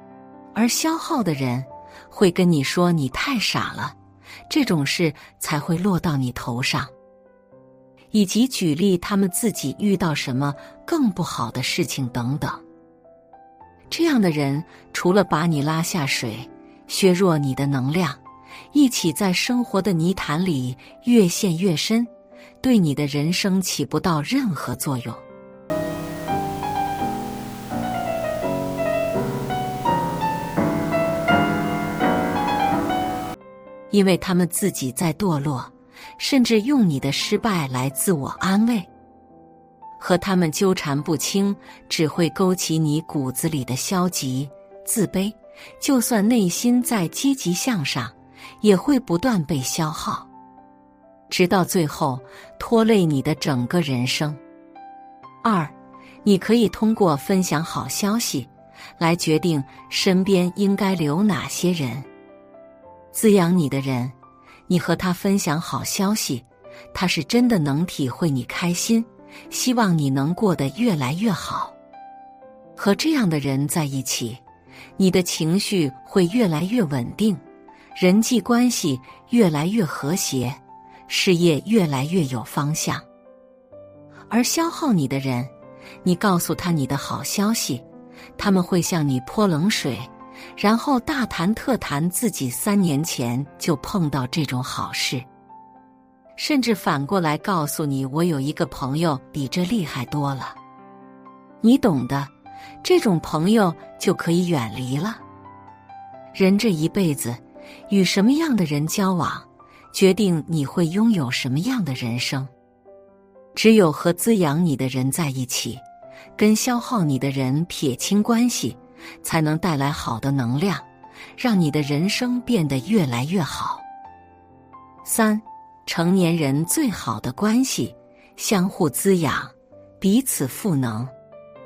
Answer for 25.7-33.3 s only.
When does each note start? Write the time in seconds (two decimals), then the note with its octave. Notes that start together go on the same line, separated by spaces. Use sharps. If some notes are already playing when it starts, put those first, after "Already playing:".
Already playing: G#1 G2 E3 D#5
26.28 F2 D3 G3 G5
26.63 G#5
26.75 G5
26.87 G5
26.99 B1 B2 G#3 G5
27.71 A#1 A#2 F3 F#5
27.83 F#5
27.94 F5
28.06 E5
28.24 D#5
28.42 F#2 C#3 F#3 A#3 E5
28.78 E5
28.85 D#5
28.93 E5
29.13 C#2 B2 G3 A#3
29.50 F#5
29.85 E1 E2 C#3 F3 A#5
30.21 A5
30.56 G#1 G2 E3 A3
30.92 E5
31.28 G#1 G2 E3 G#3 F5
32.00 G1 F#2 D3 F3 A#3 F#5
32.35 G#5
32.48 G#5
32.59 G5
32.72 A1 G2 E3
32.89 F#5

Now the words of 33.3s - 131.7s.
因为他们自己在堕落，甚至用你的失败来自我安慰。和他们纠缠不清，只会勾起你骨子里的消极、自卑。就算内心再积极向上，也会不断被消耗，直到最后拖累你的整个人生。二，你可以通过分享好消息，来决定身边应该留哪些人。滋养你的人，你和他分享好消息，他是真的能体会你开心。希望你能过得越来越好。和这样的人在一起，你的情绪会越来越稳定，人际关系越来越和谐，事业越来越有方向。而消耗你的人，你告诉他你的好消息，他们会向你泼冷水，然后大谈特谈自己三年前就碰到这种好事。甚至反过来告诉你，我有一个朋友比这厉害多了。你懂的，这种朋友就可以远离了。人这一辈子，与什么样的人交往，决定你会拥有什么样的人生。只有和滋养你的人在一起，跟消耗你的人撇清关系，才能带来好的能量，让你的人生变得越来越好。三。成年人最好的关系，相互滋养，彼此赋能。